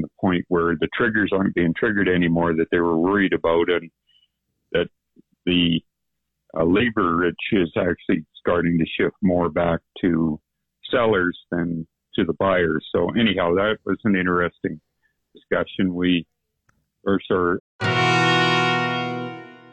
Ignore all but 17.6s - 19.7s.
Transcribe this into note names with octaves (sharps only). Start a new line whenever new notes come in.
B2 E3 F4 F#4 A#4